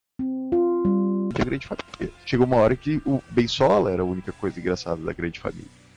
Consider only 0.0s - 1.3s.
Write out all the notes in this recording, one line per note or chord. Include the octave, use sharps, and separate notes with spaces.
C4
F4
G3